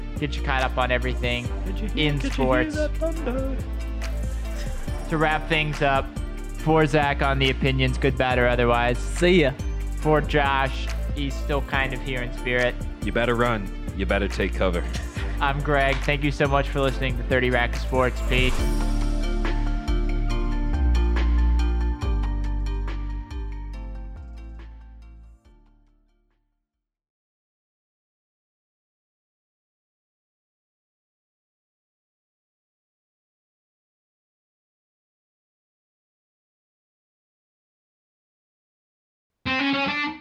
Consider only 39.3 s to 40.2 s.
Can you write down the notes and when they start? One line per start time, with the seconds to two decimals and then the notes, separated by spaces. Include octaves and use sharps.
39.47 C4
39.60 C#4
39.74 C#4
39.88 D4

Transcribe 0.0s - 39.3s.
Get you caught up on everything in sports. To wrap things up, for Zach on the opinions, good, bad, or otherwise. See ya. For Josh, he's still kind of here in spirit. You better run. You better take cover. I'm Greg. Thank you so much for listening to 30 Rack Sports. Peace.